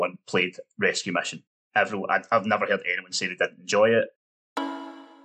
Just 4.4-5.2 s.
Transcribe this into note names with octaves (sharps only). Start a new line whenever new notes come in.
C#4 E4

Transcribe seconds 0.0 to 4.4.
one played Rescue Mission. Everyone, I've never heard anyone say they didn't enjoy it.